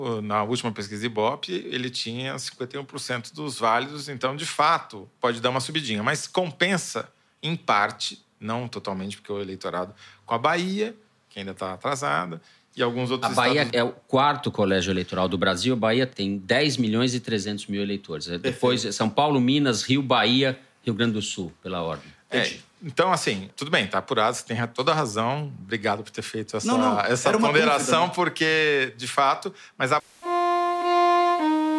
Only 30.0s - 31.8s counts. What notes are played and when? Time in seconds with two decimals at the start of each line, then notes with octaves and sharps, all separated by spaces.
30.24 F4
30.83 F4
31.42 D#4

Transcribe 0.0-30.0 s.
na última pesquisa Ibope, ele tinha 51% dos válidos. Então, de fato, pode dar uma subidinha. Mas compensa, em parte, não totalmente, porque o eleitorado, com a Bahia, que ainda está atrasada, e alguns A outros Bahia estados. é o quarto colégio eleitoral do Brasil. A Bahia tem 10 milhões e 300 mil eleitores. Depois, São Paulo, Minas, Rio, Bahia, Rio Grande do Sul, pela ordem. É, então, assim, tudo bem, tá apurado, você tem toda a razão. Obrigado por ter feito essa, Não, não, essa ponderação, dúvida, porque, de fato, mas a